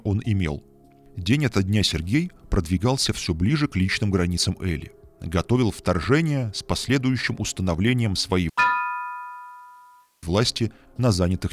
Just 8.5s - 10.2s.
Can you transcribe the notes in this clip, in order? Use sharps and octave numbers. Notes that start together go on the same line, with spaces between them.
B5 D#6 F6 A6 D#7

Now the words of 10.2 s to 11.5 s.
власти на занятых